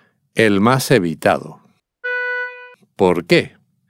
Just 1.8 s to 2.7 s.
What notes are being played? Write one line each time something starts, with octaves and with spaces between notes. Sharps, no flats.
B4